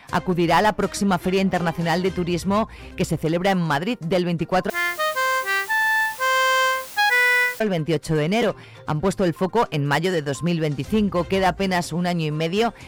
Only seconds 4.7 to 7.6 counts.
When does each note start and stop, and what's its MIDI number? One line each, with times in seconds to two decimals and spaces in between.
4.74 4.90 65
4.99 5.10 75
5.16 5.40 72
5.45 5.61 67
5.69 6.10 81
6.20 6.80 72
6.98 7.06 80
7.10 7.48 71